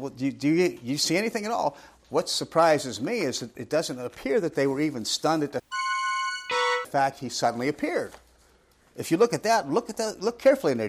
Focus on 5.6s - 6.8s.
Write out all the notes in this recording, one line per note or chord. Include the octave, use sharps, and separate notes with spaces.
C6 F#6 C#7
B4 A#5 C#6 E6 F#6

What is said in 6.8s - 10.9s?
fact he suddenly appeared. If you look at that, look at that, look carefully in there.